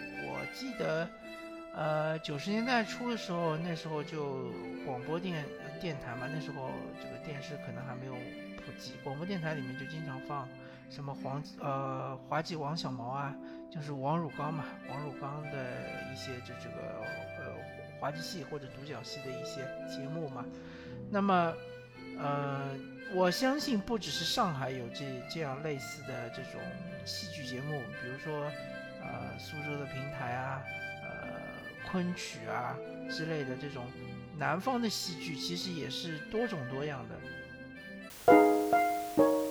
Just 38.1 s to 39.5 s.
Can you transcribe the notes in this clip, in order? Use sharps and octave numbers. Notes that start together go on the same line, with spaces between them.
D#4 G#4 B4 F5
F5
D#4 A#4 C#5